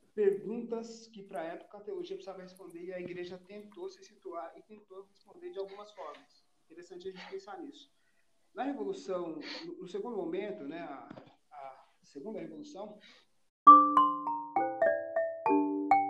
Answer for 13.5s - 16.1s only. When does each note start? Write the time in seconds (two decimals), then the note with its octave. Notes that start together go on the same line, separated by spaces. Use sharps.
13.67 D4 A4 C5 D6
13.97 C6
14.27 A#5
14.56 E4 A4 C5 G5
14.82 E5
14.86 D5
15.16 E5
15.46 D4 G4 A#4 A5
15.91 G5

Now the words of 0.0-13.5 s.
perguntas que para a época a teologia precisava responder e a igreja tentou se situar e tentou responder de algumas formas. Interessante a gente pensar nisso. Na Revolução, no, segundo momento, né, a, a, segunda Revolução